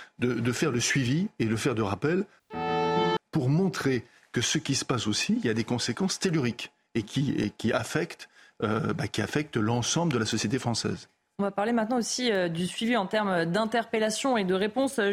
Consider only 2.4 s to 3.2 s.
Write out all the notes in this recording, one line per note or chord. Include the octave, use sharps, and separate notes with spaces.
E2 A4
E2
E2
F3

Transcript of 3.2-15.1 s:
pour montrer que ce qui se passe aussi, il y a des conséquences telluriques et qui, et qui affectent euh, bah, qui affecte l'ensemble de la société française. On va parler maintenant aussi euh, du suivi en termes d'interpellation et de réponse euh,